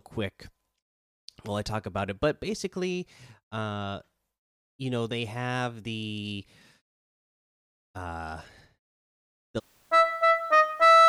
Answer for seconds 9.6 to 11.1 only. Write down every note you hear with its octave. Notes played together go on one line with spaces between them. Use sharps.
E5
E5
D#5
E5